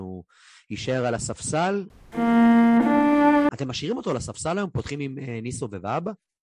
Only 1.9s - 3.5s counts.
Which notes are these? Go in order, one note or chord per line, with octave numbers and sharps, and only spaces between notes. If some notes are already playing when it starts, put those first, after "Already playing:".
A#3
D4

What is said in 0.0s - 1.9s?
הוא יישאר על הספסל?